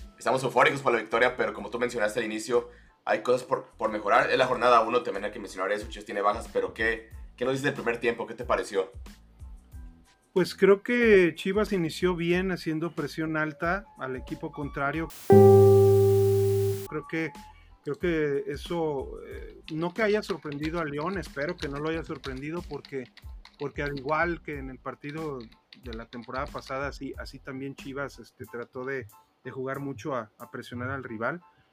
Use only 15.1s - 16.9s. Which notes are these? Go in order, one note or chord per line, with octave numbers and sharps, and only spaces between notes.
G#2 G4